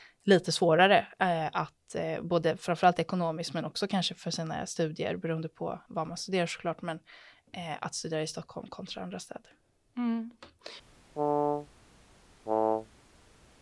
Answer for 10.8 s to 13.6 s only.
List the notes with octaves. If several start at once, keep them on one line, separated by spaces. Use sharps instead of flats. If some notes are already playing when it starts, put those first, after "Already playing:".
D3
A2